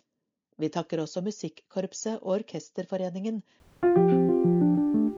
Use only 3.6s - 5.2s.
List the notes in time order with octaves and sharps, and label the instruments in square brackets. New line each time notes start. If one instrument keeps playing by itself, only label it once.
[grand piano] F4
[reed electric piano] F3 [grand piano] G4
[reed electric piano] C4
F4
F3
D4
D4
A3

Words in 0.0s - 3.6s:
Vi takker også Musikkorpset og Orkesterforeningen